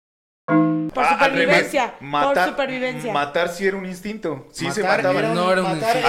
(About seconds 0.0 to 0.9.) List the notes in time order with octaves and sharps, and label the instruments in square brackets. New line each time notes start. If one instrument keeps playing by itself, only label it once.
[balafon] E3 A3 D#4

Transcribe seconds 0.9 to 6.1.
Por Ah, supervivencia, revés, por matar, supervivencia. Matar sí era un instinto. Sí se Matar mataba. era un- No era un matar instinto.